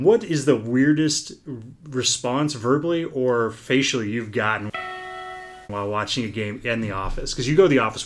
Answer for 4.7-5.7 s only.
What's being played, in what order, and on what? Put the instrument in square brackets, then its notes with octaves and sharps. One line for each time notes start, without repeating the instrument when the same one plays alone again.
[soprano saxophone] F#4 [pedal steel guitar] E5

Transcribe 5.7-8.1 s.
while watching a game in the office? Because you go to the office